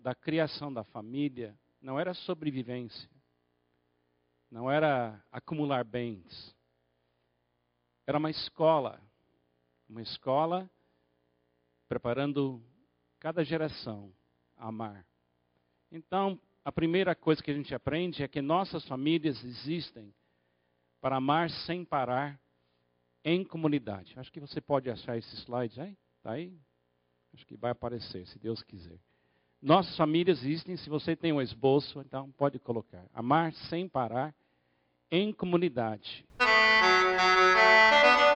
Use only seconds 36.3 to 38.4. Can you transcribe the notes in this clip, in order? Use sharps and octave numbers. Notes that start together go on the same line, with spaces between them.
B3
A3
F#3
F#3
F#3
A3
D4
B3
D4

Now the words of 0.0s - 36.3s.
da criação da família não era sobrevivência, não era acumular bens. Era uma escola, uma escola preparando cada geração a amar. Então, a primeira coisa que a gente aprende é que nossas famílias existem para amar sem parar em comunidade. Acho que você pode achar esse slide aí. Está aí? Acho que vai aparecer, se Deus quiser. Nossas famílias existem, se você tem um esboço, então pode colocar. Amar sem parar em comunidade.